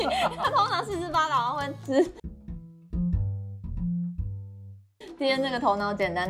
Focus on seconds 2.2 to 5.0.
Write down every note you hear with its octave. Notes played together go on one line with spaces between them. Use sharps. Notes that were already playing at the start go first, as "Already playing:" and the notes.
C#2
E3
F3
G2
D#1
F3
G2